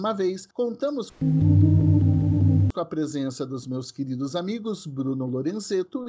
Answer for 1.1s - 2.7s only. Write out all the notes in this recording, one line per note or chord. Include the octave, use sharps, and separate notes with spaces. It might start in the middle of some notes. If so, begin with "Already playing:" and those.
D#3 C4
G2 D4
D#3 D#4
G2 D4
D#3 C4
G2 D4
D#3 C4